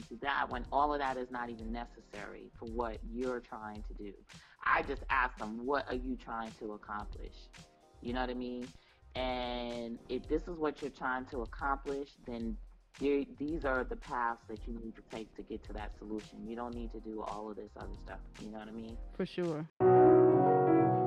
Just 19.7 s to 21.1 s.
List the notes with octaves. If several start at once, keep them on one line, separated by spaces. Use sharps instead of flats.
B2 F#3 F#4
D#4
E4
C#3 F#3 F#4
A#4
E4
B2 F#3 F#4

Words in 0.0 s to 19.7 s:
to do that when all of that is not even necessary for what you're trying to do. I just ask them, what are you trying to accomplish? You know what I mean? And if this is what you're trying to accomplish, then these are the paths that you need to take to get to that solution. You don't need to do all of this other stuff. You know what I mean? For sure.